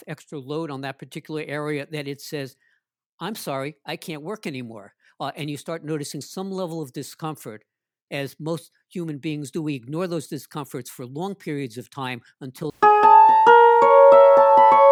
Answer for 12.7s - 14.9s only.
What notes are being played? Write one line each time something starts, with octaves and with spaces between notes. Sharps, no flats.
G#4
A5
A#5
A#4
C#5
E5
A5
B5
C#5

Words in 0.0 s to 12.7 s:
extra load on that particular area that it says, "I'm sorry, I can't work anymore," uh, and you start noticing some level of discomfort as most human beings do, we ignore those discomforts for long periods of time until